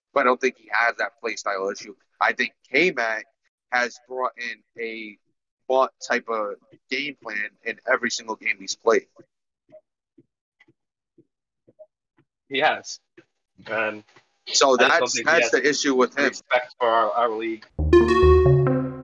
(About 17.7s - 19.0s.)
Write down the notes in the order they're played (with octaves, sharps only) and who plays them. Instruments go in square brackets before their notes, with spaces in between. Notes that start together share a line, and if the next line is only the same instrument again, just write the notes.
[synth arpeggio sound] D#2
[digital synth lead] F4
[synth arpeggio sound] A#3
[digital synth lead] F#4
[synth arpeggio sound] D#2
C#3
C4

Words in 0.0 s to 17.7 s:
But I don't think he has that play style issue. I think K Mac has brought in a bought type of game plan in every single game he's played. He has. And So I just don't that's that's the issue with him. respect for our, our league.